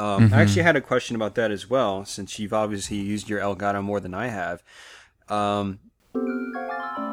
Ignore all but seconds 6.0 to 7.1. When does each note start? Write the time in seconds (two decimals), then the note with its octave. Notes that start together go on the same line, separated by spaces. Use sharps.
6.14 B3 C4 F4 G4 A4 C5
6.27 F6 F#6 D7
6.53 C5 F5 F#5 C#6 F6 G#6
6.68 F5 G#5 D6 F6 A6
6.80 C6 E6
6.94 A3 C#4 D5 G5 B5 E6